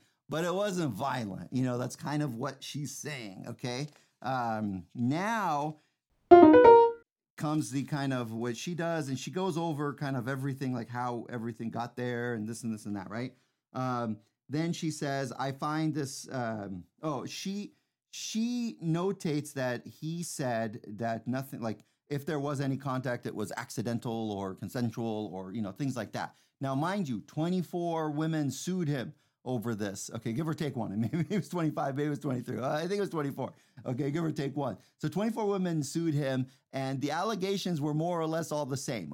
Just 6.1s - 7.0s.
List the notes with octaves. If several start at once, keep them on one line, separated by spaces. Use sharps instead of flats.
F4
D#4
B4
A#4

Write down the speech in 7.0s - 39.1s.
comes the kind of what she does, and she goes over kind of everything, like how everything got there, and this and this and that, right? Um, then she says, "I find this." Um, oh, she she notates that he said that nothing like if there was any contact it was accidental or consensual or you know things like that now mind you 24 women sued him over this. Okay, give or take one. Maybe it was 25, maybe it was 23. Uh, I think it was 24. Okay, give or take one. So 24 women sued him, and the allegations were more or less all the same.